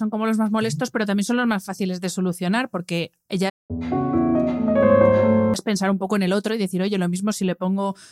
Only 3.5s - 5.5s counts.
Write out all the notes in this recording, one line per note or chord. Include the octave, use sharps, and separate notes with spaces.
E2
C#3 F#4
E2 E4
F#3 D#5
A3
D#5
C#5
G#2 C5
C#5
F#3 C5
A3